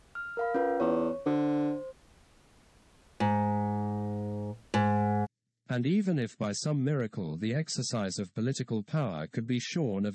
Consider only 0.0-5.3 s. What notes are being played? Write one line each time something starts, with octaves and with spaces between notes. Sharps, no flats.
F6
A#4 F5 B5
C#4 F4 B4
E2 C#5
D3 C5
G#2
G#2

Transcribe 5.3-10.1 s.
And even if by some miracle the exercise of political power could be shorn of